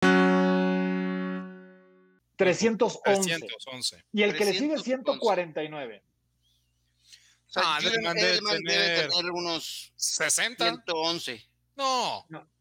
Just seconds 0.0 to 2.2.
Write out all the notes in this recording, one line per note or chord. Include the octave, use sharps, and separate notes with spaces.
F#3 C#4 F#6